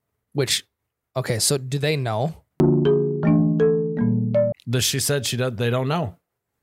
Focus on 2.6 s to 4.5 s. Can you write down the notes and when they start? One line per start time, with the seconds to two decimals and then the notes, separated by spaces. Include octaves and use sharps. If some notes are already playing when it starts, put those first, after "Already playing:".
Already playing: D3 F3 A#3 D4 F4 F#4
2.85 G#4
3.23 E3 A3 D4
3.60 A4
3.97 A#2 G3 A#3
4.35 D5